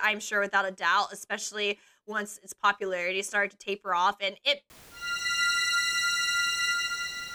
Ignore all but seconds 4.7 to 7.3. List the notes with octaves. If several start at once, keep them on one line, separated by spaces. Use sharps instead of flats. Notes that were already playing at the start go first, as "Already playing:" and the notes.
F6 B6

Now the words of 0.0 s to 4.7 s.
I'm sure, without a doubt, especially once its popularity started to taper off, and it